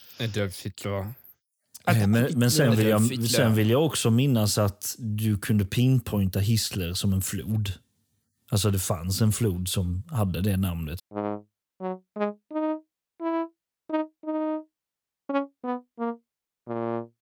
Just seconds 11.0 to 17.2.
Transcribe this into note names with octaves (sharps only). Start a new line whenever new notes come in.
G#2
F#3
G#3
D#4
E4
D#4
D#4
C#4
B3
A#3
A#2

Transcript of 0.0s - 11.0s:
Adolf Hitler. Eh, Men, men sen, vill jag, sen vill jag också minnas att du kunde pinpointa Hissler som en flod. Alltså det fanns en flod som hade det namnet.